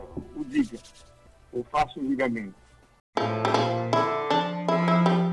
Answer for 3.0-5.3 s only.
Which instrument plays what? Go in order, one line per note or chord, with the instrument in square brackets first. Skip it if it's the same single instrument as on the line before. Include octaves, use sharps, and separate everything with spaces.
[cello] A2 [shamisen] F3
[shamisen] G3
[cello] A#2 [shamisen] F3
[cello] D3 [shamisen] E4
[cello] F3 [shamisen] D4
[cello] F3 [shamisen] E4
[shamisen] E4
G3